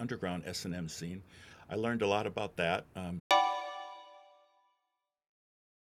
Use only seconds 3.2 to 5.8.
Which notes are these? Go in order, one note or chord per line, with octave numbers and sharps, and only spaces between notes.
D5 F#5 G5 B5 D6